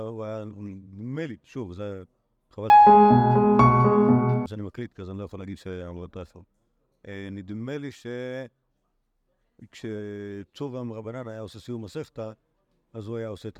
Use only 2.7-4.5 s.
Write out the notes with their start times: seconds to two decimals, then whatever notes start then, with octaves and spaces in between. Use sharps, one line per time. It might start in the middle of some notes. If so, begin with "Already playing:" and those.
Already playing: G#5
2.87 G#3
3.10 B2
3.35 G#3
3.59 B2 C#6
3.84 G#3
4.09 B2